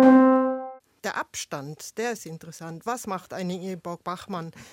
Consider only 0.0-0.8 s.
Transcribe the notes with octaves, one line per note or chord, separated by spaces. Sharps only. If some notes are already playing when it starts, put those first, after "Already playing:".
Already playing: C4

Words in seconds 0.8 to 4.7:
der Abstand, der ist interessant. Was macht ein Ingeborg Bachmann